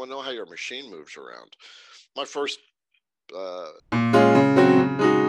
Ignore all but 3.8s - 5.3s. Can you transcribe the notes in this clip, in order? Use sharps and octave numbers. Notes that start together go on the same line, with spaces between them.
A#2
G#3 C#4 F4
C#3
F#3 C4 F#4
C#3
G#3 D#4 F#4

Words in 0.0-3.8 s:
want to know how your machine moves around. My first uh,